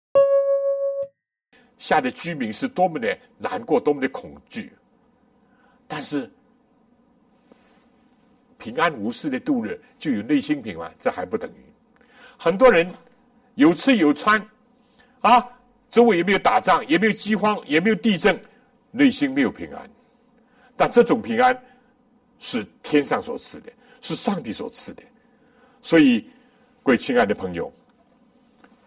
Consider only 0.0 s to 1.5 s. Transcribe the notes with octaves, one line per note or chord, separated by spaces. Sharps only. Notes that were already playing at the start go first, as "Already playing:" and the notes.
C#5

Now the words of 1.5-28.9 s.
下的居民，是多么的难过，多么的恐惧。但是。平安无事的度日，就有内心平安，这还不等于很多人有吃有穿啊，周围也没有打仗，也没有饥荒，也没有地震，内心没有平安。但这种平安是天上所赐的，是上帝所赐的。所以，各位亲爱的朋友，